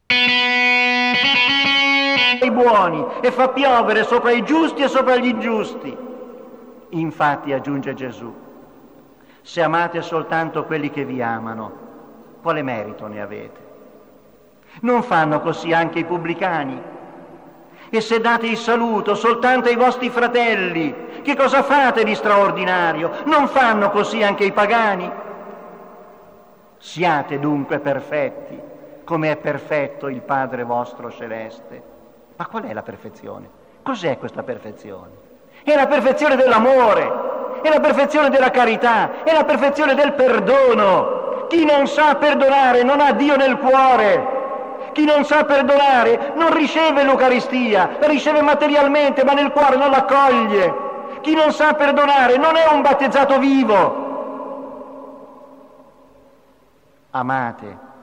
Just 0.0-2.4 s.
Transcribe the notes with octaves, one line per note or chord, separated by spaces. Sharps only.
B3
B3
B3
C#4
B3
C#4
C#4
B3